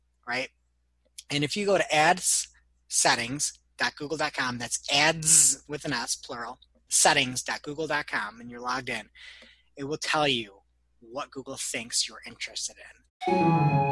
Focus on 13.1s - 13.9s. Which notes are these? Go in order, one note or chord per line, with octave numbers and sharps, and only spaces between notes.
F#5
F#3 G#5
E3
D3
C#3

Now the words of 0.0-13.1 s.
right and if you go to ads settings.google.com. That's ads with an S, plural, settings.google.com, and you're logged in. It will tell you what Google thinks you're interested in.